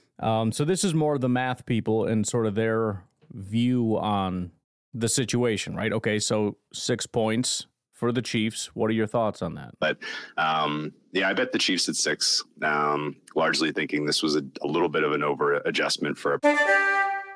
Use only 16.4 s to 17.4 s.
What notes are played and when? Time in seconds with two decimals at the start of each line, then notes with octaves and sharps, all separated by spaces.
16.43 D4
16.55 D5
16.67 G4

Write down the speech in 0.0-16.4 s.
Um, so this is more the math people and sort of their view on the situation, right? Okay, so six points for the Chiefs. What are your thoughts on that? But um, yeah, I bet the Chiefs at six. Um, largely thinking this was a, a, little bit of an over adjustment for a